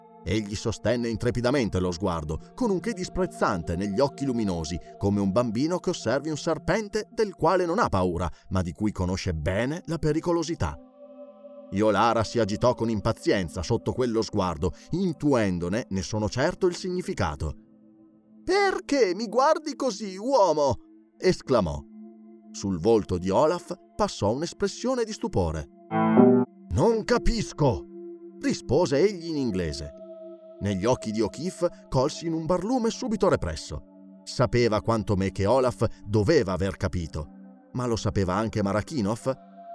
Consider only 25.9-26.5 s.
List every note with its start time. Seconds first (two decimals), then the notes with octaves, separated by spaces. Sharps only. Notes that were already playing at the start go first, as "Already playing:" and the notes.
Already playing: A2 E3
26.17 B2 G3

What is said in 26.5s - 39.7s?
Non capisco, rispose egli in inglese. Negli occhi di O'Keefe colsi in un barlume subito represso. Sapeva quanto me che Olaf doveva aver capito, ma lo sapeva anche Marakinov?